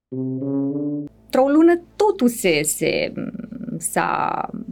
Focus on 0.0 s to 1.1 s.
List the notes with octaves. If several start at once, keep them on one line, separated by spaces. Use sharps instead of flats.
C3
C#3
D3